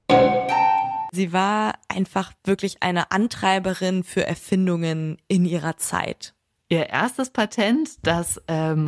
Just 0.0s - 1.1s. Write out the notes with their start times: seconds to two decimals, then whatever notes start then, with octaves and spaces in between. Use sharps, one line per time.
0.10 C#2 G#2 F#5
0.49 G5 A5 A#5